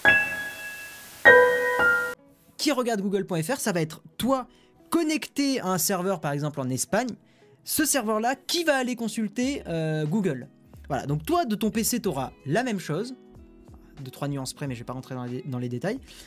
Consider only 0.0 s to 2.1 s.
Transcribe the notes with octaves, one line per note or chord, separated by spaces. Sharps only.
G#6 E7
B4 G6 A#6
F6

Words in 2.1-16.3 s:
qui regarde google.fr, ça va être toi connecté à un serveur, par exemple en Espagne. Ce serveur-là qui va aller consulter euh, Google. Voilà, donc toi de ton PC, tu auras la même chose, de trois nuances près, mais je vais pas rentrer dans les, dans les détails.